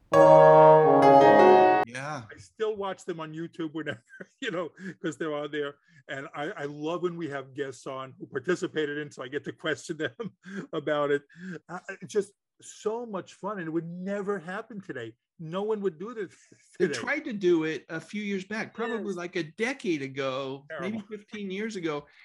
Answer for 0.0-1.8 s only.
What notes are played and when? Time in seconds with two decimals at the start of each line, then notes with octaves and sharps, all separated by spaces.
0.13 D#3 C#5
0.85 C#3
1.02 G#4
1.21 G#2 D#4
1.39 F#4